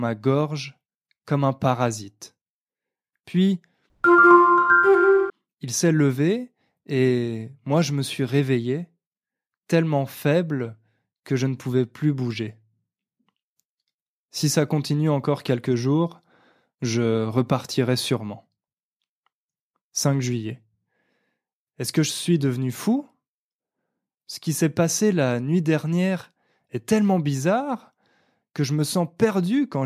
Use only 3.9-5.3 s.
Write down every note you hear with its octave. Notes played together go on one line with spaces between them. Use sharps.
F4 F6
F4 D6
C6
F6
G6
G4 F6
F4
G4